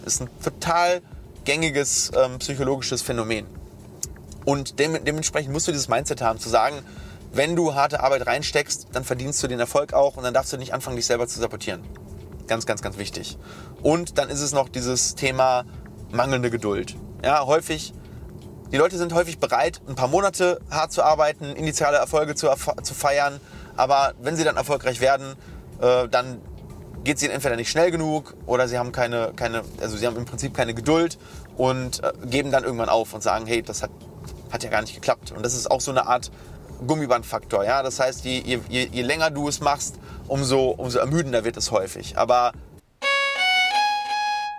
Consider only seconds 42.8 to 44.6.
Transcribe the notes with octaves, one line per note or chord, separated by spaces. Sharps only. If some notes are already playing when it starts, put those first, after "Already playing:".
C#5
F#5
G#5
G#5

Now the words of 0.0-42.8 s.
Ist ein total gängiges ähm, psychologisches Phänomen. Und dem, dementsprechend musst du dieses Mindset haben, zu sagen, wenn du harte Arbeit reinsteckst, dann verdienst du den Erfolg auch und dann darfst du nicht anfangen, dich selber zu sabotieren. Ganz, ganz, ganz wichtig. Und dann ist es noch dieses Thema mangelnde Geduld. Ja, häufig, die Leute sind häufig bereit, ein paar Monate hart zu arbeiten, initiale Erfolge zu, zu feiern. Aber wenn sie dann erfolgreich werden, äh, dann geht es ihnen entweder nicht schnell genug oder sie haben keine, keine, also sie haben im Prinzip keine Geduld und äh, geben dann irgendwann auf und sagen, hey, das hat, hat ja gar nicht geklappt. Und das ist auch so eine Art Gummibandfaktor. Ja? Das heißt, je, je, je länger du es machst, umso, umso ermüdender wird es häufig. Aber